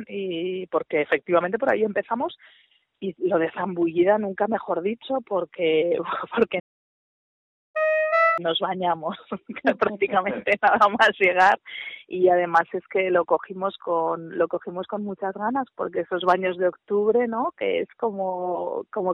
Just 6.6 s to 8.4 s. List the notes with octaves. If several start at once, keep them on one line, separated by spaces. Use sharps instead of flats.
D#5
E5